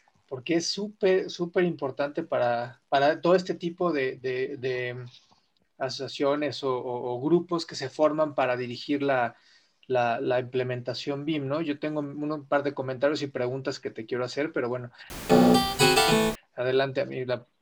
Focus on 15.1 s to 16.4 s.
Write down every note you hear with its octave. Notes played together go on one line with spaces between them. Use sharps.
B1 F2
G4
C4 F#4 G#4 F#5 B5
E4 G4 A4 F5 F#5
E3 A3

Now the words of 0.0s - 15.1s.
porque es súper, súper importante para, para todo este tipo de, de, asociaciones o, grupos que se forman para dirigir la, la, la, implementación BIM, ¿no? Yo tengo un par de comentarios y preguntas que te quiero hacer, pero bueno,